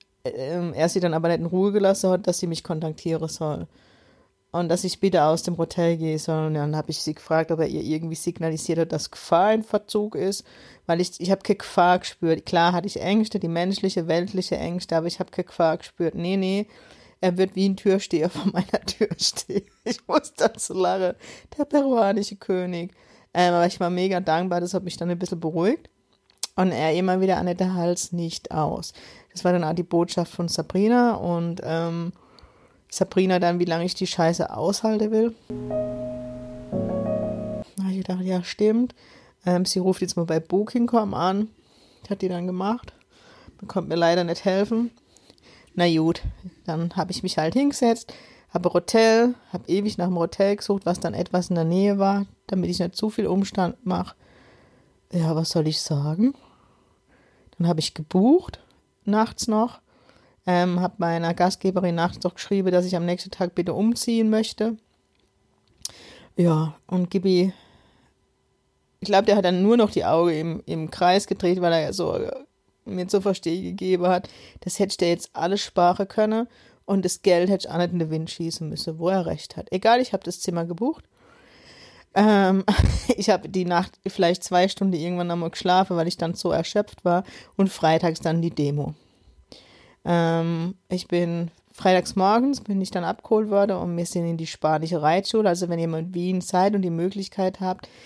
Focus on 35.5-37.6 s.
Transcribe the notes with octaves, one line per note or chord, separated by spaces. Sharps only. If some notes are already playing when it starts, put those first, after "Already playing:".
Already playing: B2 G#3
D#5
A2 F#3 B3 C#5
C#5
D#5
D#5